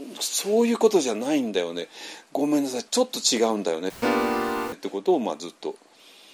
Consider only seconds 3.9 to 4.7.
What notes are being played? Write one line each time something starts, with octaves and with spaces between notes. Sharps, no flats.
A#3 B3 D4 F4 G4